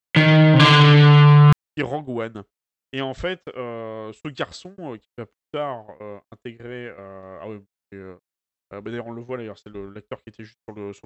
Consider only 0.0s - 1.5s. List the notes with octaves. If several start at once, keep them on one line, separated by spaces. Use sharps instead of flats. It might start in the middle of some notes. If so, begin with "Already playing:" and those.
D#3
C3
D3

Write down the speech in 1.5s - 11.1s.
qui est Rogue. Et en fait, euh, ce garçon euh, qui va plus tard euh, intégrer... euh, ah euh, euh, bah, d'ailleurs, on le voit d'ailleurs, c'est l'acteur qui était juste sur le, sur